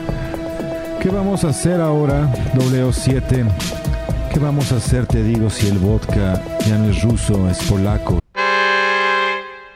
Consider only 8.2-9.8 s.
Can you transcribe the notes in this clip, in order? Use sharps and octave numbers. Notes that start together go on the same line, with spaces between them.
G3 G#4 C5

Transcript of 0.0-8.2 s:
¿Qué vamos a hacer ahora, W7? ¿Qué vamos a hacer, te digo, si el vodka ya no es ruso, es polaco,